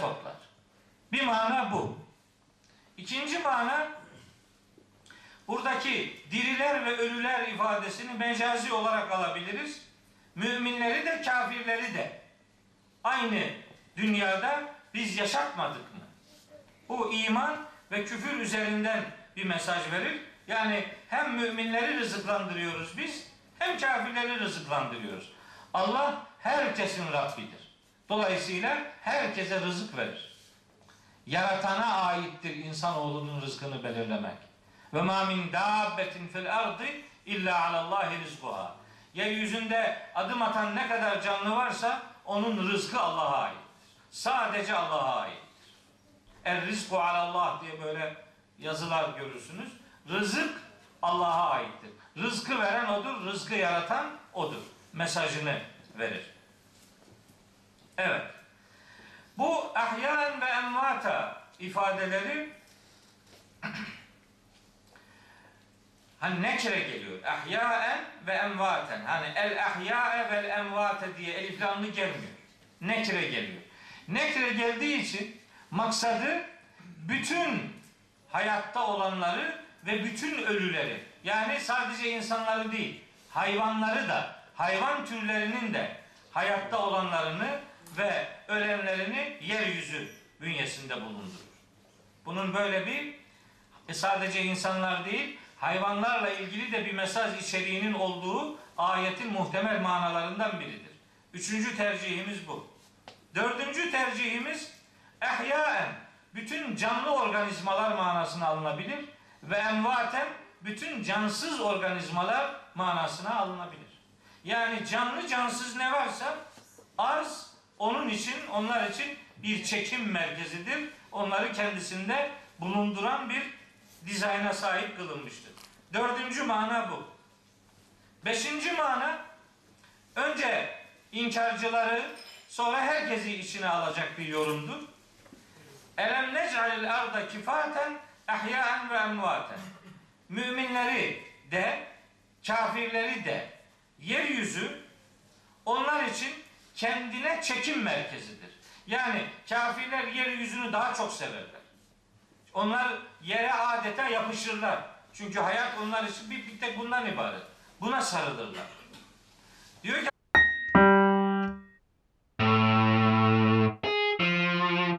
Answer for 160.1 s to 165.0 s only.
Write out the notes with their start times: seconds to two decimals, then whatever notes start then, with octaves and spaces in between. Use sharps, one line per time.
160.35 A#6
160.75 G3
162.40 A2
163.84 G#4
164.20 F3